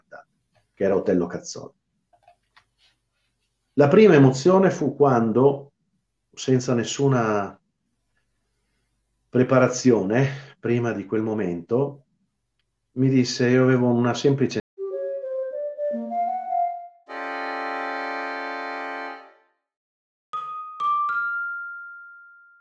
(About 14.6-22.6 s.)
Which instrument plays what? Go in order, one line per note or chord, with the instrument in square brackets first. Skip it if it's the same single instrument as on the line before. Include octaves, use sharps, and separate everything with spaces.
[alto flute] G4
C#5
C5
D5
D5
A#3
F5
F#5
F5
[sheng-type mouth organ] C#4 F4 G4 A4 D5 D#5
[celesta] D#6
D6
F6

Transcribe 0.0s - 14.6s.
80, che era Otello Cazzoli. La prima emozione fu quando, senza nessuna preparazione, prima di quel momento, mi disse, io avevo una semplice